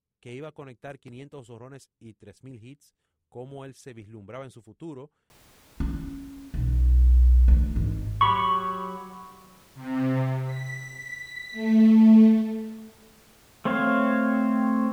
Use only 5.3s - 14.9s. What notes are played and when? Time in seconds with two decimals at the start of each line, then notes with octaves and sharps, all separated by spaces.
5.80 C#4
6.54 B1
7.48 D2
7.76 G#1
8.21 F#3 G4 B5 C#6
9.75 C3
10.43 B6
11.52 A3
13.65 A3 C4 C5 C#5 F5